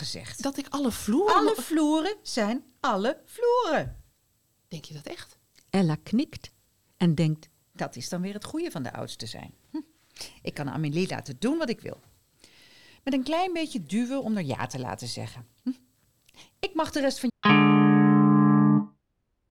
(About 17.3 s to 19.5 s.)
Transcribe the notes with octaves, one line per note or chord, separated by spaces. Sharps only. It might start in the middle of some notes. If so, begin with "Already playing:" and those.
D3 G#3